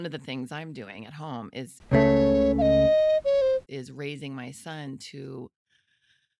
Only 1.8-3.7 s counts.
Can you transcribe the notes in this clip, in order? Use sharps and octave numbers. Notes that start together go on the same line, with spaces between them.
C#2 C#3 A3 C#5
F5
D#5
C#5
C5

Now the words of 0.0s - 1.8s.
of the things I'm doing at home is